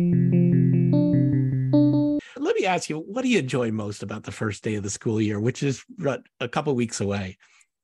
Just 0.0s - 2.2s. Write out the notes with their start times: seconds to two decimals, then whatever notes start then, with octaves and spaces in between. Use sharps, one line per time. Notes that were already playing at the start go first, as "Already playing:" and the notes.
Already playing: F3
0.13 C3
0.33 F3
0.52 C3
0.73 F3
0.93 D4
1.13 C3
1.33 C3
1.52 C3
1.73 D4
1.93 D4